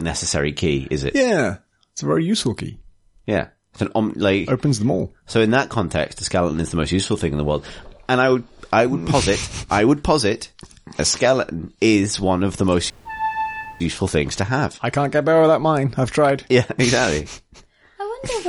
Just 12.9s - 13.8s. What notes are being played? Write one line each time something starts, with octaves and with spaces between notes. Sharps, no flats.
A5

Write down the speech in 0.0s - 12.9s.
necessary key, is it? yeah, it's a very useful key. Yeah. It's an, um, like, Opens them all. So in that context, a skeleton is the most useful thing in the world. And I would, I would posit, I would posit, a skeleton is one of the most